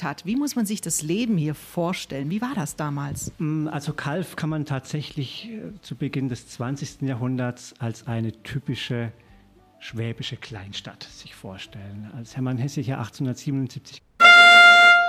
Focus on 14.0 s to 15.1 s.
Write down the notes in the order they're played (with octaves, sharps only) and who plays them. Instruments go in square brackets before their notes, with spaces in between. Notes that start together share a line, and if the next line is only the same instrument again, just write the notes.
[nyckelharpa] F5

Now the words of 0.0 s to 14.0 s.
hat, wie muss man sich das Leben hier vorstellen? Wie war das damals? Mm, also Kalf kann man tatsächlich äh, zu Beginn des 20. Jahrhunderts als eine typische schwäbische Kleinstadt sich vorstellen. Als Hermann Hesse hier 1877